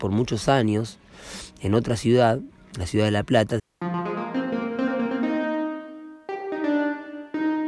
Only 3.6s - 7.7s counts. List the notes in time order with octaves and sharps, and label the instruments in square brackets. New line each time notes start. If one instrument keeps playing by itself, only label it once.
[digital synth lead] F3
F3
G#3
A#3
C4
A#3
C4
A#3
A#3
C4
D#4
G4
D#4
D4
D#4